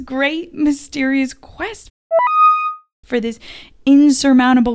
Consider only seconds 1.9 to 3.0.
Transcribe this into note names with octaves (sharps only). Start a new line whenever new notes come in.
E5
B5
D#6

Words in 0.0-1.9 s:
great mysterious quest